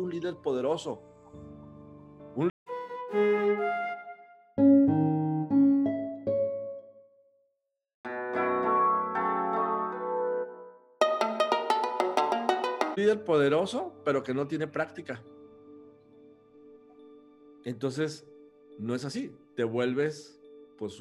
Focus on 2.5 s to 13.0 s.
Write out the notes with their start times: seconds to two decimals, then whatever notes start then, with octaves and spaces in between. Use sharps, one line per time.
2.68 B4
3.10 G#3 G#4
3.59 F5
4.58 C#4
4.88 D#3
5.50 C#4
5.86 E5
6.27 C#5
8.05 B2
8.33 F#2 B2 E4 F#5
8.63 A3 E4
9.15 C#3 F#3 A4 G5
9.53 A3 D#4
9.92 B4
11.01 D#5
11.21 A3
11.40 D#5
11.52 A#4
11.70 A4
11.84 B4
12.00 F#3
12.17 D3
12.32 A#3
12.49 F#4
12.64 B4
12.81 D#3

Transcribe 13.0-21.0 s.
líder poderoso, pero que no tiene práctica. Entonces, no es así. Te vuelves pues